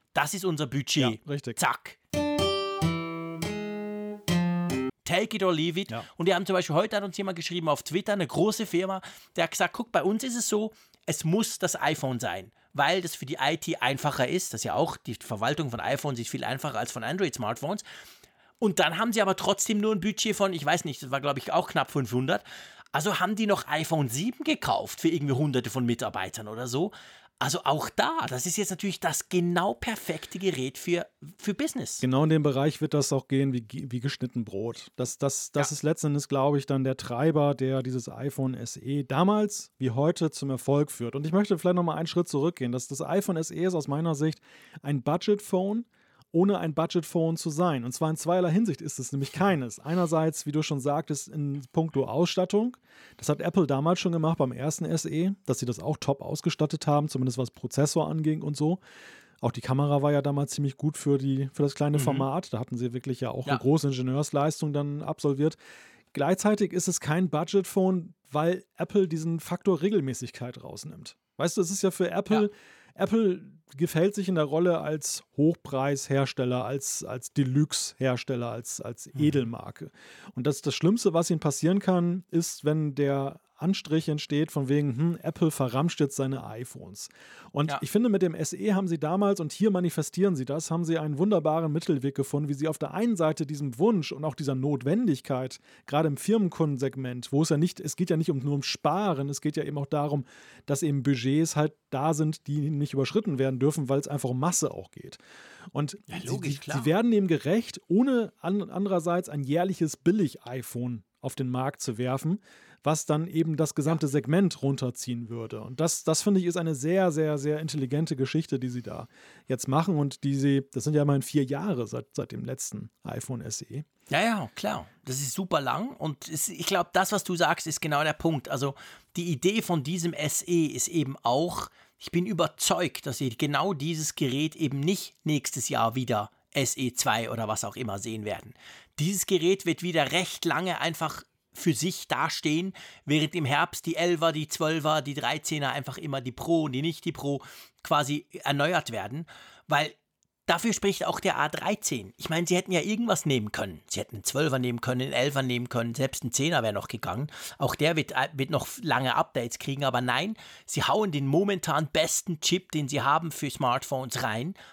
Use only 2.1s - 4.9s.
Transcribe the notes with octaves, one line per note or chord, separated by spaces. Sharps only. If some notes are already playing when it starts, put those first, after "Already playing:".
D4
G4
E3
G#3
F3
C3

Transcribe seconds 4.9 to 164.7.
Take it or leave it. Ja. Und wir haben zum Beispiel heute hat uns jemand geschrieben auf Twitter, eine große Firma, der hat gesagt, guck, bei uns ist es so, es muss das iPhone sein, weil das für die IT einfacher ist. Das ist ja auch, die Verwaltung von iPhones ist viel einfacher als von Android-Smartphones. Und dann haben sie aber trotzdem nur ein Budget von, ich weiß nicht, das war glaube ich auch knapp 500. Also haben die noch iPhone 7 gekauft für irgendwie hunderte von Mitarbeitern oder so. Also auch da, das ist jetzt natürlich das genau perfekte Gerät für, für Business. Genau in dem Bereich wird das auch gehen wie, wie geschnitten Brot. Das, das, das ja. ist letztendlich, glaube ich, dann der Treiber, der dieses iPhone SE damals wie heute zum Erfolg führt. Und ich möchte vielleicht nochmal einen Schritt zurückgehen. Das, das iPhone SE ist aus meiner Sicht ein Budget-Phone ohne ein Budget-Phone zu sein. Und zwar in zweierlei Hinsicht ist es nämlich keines. Einerseits, wie du schon sagtest, in puncto Ausstattung. Das hat Apple damals schon gemacht beim ersten SE, dass sie das auch top ausgestattet haben, zumindest was Prozessor anging und so. Auch die Kamera war ja damals ziemlich gut für, die, für das kleine mhm. Format. Da hatten sie wirklich ja auch ja. eine große Ingenieursleistung dann absolviert. Gleichzeitig ist es kein Budget-Phone, weil Apple diesen Faktor Regelmäßigkeit rausnimmt. Weißt du, es ist ja für Apple, ja. Apple gefällt sich in der Rolle als Hochpreishersteller, als, als Deluxe-Hersteller, als, als mhm. Edelmarke. Und das, das Schlimmste, was ihnen passieren kann, ist, wenn der Anstrich entsteht von wegen, hm, Apple verramscht jetzt seine iPhones. Und ja. ich finde, mit dem SE haben sie damals, und hier manifestieren sie das, haben sie einen wunderbaren Mittelweg gefunden, wie sie auf der einen Seite diesem Wunsch und auch dieser Notwendigkeit, gerade im Firmenkundensegment, wo es ja nicht, es geht ja nicht um, nur um Sparen, es geht ja eben auch darum, dass eben Budgets halt da sind, die nicht überschritten werden dürfen, weil es einfach um Masse auch geht. Und ja, logisch, sie, sie, werden dem gerecht, ohne an, andererseits ein jährliches Billig-iPhone auf den Markt zu werfen, was dann eben das gesamte Segment runterziehen würde. Und das, das finde ich, ist eine sehr, sehr, sehr intelligente Geschichte, die sie da jetzt machen und die sie, das sind ja immerhin vier Jahre seit, seit dem letzten iPhone SE. Ja, ja, klar. Das ist super lang und es, ich glaube, das, was du sagst, ist genau der Punkt. Also die Idee von diesem SE ist eben auch, ich bin überzeugt, dass sie genau dieses Gerät eben nicht nächstes Jahr wieder SE2 oder was auch immer sehen werden. Dieses Gerät wird wieder recht lange einfach für sich dastehen, während im Herbst die 11er, die 12er, die 13er einfach immer die Pro und die nicht die Pro quasi erneuert werden, weil Dafür spricht auch der A13. Ich meine, sie hätten ja irgendwas nehmen können. Sie hätten einen 12er nehmen können, einen 11er nehmen können, selbst ein 10er wäre noch gegangen. Auch der wird, äh, wird noch lange Updates kriegen, aber nein, sie hauen den momentan besten Chip, den sie haben für Smartphones rein,